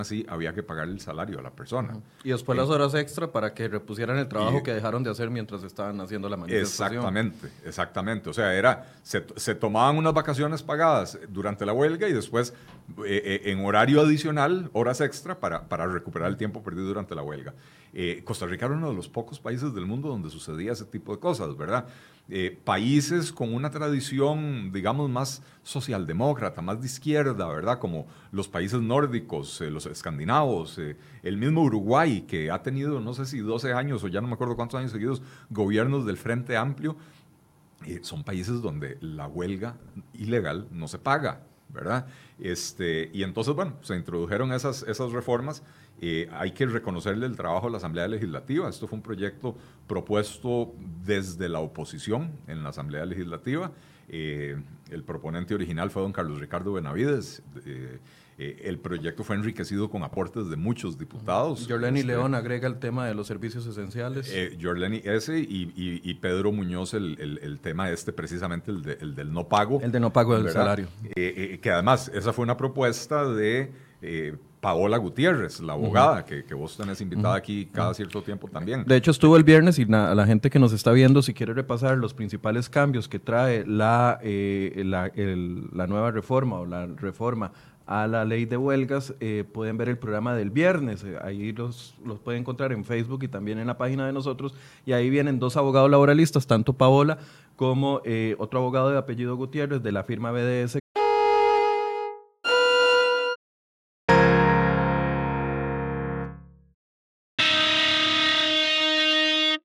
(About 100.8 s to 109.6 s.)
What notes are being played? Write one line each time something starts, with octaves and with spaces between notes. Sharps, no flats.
G#4 A#4
B4 F6
C#2 F3 A#4 C5 A#5 G#6
D#4 E5